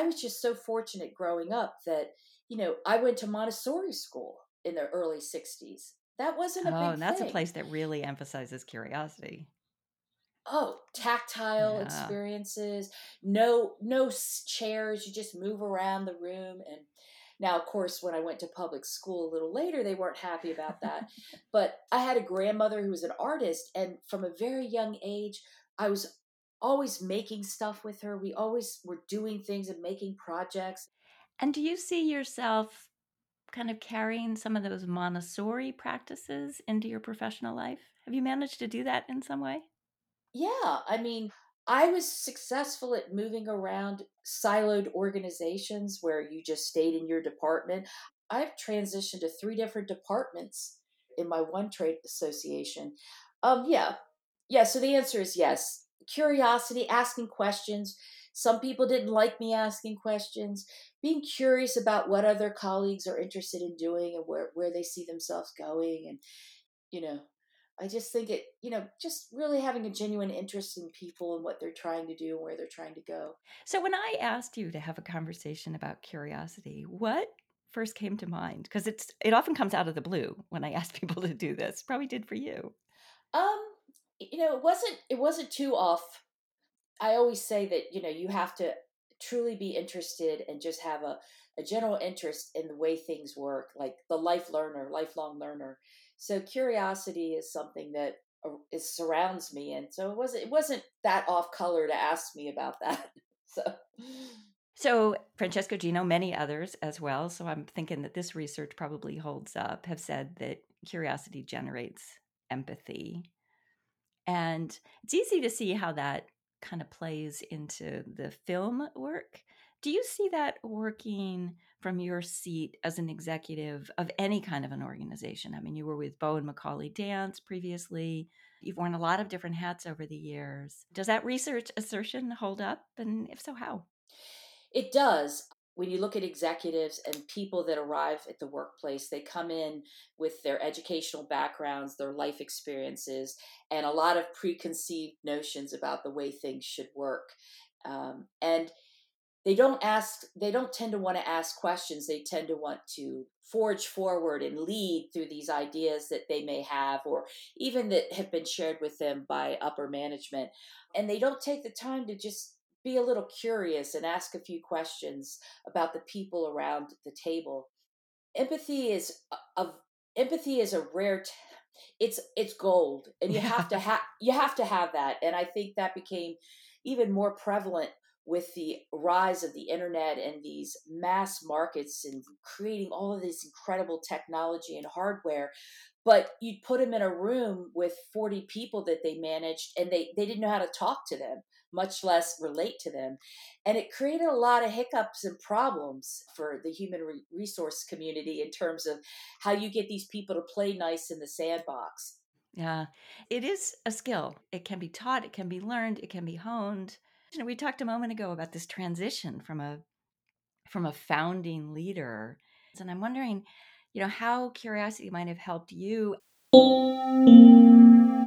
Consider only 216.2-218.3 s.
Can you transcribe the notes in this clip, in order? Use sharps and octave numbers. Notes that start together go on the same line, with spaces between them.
C4
A#3